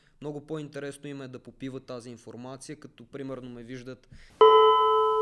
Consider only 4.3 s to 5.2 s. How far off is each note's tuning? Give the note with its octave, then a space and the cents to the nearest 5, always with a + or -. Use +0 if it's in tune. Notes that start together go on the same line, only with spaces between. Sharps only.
A4 -20 B5 +40